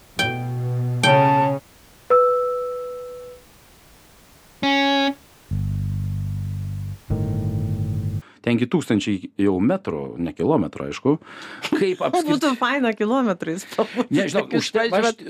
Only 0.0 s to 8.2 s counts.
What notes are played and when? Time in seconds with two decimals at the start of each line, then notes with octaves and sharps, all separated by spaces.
0.19 B2 G5
1.03 C#3 C#4 G5 A5
2.10 B4 E6
4.63 C#4
5.51 G1
7.10 G1 A2 D#3